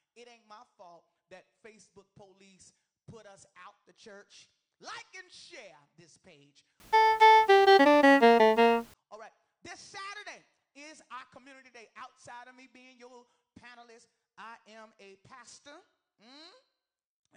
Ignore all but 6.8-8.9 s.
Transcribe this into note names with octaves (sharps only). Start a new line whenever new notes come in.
A4
A4
G4
G4
C#4
D4
C#4
A#3
A3
A#3